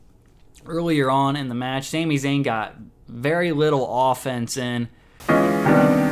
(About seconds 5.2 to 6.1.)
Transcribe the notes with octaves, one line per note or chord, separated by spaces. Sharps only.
E3 G#3 C#4 F4 D#5
C3 D#3 G3 B3 D4